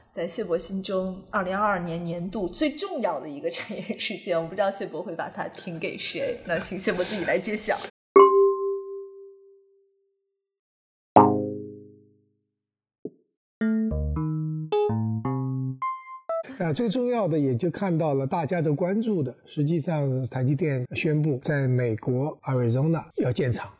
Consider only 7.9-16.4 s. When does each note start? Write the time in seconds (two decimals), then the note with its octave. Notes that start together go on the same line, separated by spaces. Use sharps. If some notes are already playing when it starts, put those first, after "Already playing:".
8.16 G4 C6
11.16 G#2 C3
13.61 A3
13.91 D2
14.16 D#3
14.72 G#4
14.89 A2
15.25 C3
15.82 C6
16.29 E5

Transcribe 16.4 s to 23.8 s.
啊，最重要的也就看到了大家都关注的，实际上台积电宣布在美国 Arizona 要建厂。